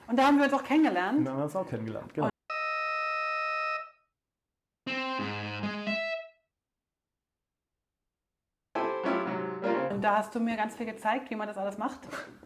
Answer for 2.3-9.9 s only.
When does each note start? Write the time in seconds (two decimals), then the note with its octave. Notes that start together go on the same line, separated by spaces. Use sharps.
2.50 D#5 E6
4.87 C4
5.19 G#2
5.63 G#3
5.87 E5
8.75 C4 E4 G4 A4 C5 G#5
9.03 F#3 A3 C#4 E4 F4 G4
9.25 G#2 C3 F#3
9.62 G3 A#3 D4 F4
9.74 C#3 C4